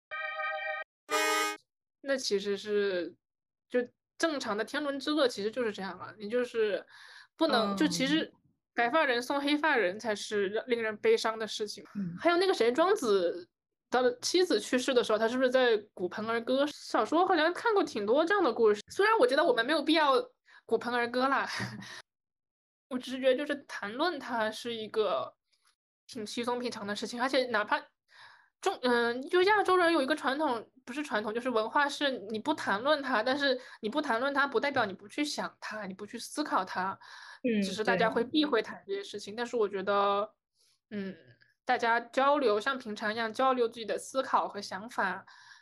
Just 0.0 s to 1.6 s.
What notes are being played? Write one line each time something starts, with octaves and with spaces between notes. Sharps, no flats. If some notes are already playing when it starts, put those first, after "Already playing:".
D#5 G5
D#4 G#4 A4 D#5 B5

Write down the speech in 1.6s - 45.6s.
那其实是。就正常的天伦之乐其实就是这样啊，你就是不能就其实白发人送黑发人才是令人悲伤的事情。还有那个谁，庄子他的妻子去世的时候，他是不是在鼓盆而歌？小说好像看过挺多这样的故事。虽然我觉得我们没有必要鼓盆而歌啦，我只是觉得就是谈论它是一个挺稀松平常的事情，而且哪怕。中嗯，就亚洲人有一个传统，不是传统，就是文化，是你不谈论它，但是你不谈论它，不代表你不去想它，你不去思考它，嗯，只是大家会避讳谈这些事情。但是我觉得，嗯，大家交流像平常一样交流自己的思考和想法，